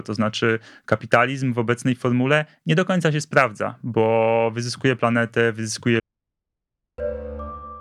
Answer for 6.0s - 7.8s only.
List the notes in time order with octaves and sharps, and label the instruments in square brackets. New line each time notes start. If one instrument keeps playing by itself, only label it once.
[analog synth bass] D2 [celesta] B4 C5 D5
[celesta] D6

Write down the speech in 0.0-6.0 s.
To znaczy, kapitalizm w obecnej formule nie do końca się sprawdza, bo wyzyskuje planetę, wyzyskuje